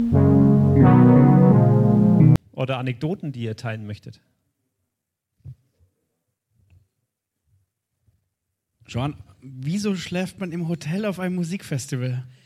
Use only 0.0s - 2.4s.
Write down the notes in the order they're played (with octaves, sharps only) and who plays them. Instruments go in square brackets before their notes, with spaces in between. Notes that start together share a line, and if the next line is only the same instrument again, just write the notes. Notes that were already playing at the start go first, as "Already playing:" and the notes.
Already playing: [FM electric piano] A#3
[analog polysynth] F#2 C#3 G#3
[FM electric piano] C#3
[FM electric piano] B2 [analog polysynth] D#3 F#3 B3
[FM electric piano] C#3
[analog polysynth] A#2 F3 G#3
[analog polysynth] B2 [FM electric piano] D#3